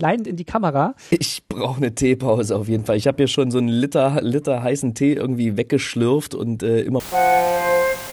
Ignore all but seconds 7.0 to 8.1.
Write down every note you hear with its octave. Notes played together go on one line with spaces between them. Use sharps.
F3 F#5
C5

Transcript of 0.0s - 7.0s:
leidend in die Kamera. Ich brauche eine Teepause auf jeden Fall. Ich habe hier schon so einen Liter, Liter heißen Tee irgendwie weggeschlürft und äh, immer